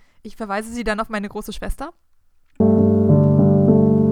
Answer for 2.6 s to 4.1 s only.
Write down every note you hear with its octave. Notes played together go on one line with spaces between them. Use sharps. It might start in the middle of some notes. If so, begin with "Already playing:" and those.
Already playing: G2 A3
G2
D3
G2
A3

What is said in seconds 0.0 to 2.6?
ich verweise sie dann auf meine große Schwester.